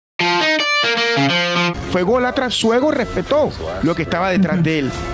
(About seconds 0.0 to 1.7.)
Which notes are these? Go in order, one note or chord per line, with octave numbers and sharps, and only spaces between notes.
F3
D#4
D5
A#3
A#3
C#3
F3
F3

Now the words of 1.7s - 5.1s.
fue golatra, su ego respetó lo que estaba detrás de él.